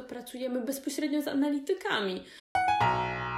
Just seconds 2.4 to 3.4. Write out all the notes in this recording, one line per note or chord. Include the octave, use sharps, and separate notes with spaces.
F#5
G#5
B1 A#5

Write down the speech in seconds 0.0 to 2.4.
pracujemy bezpośrednio z analitykami,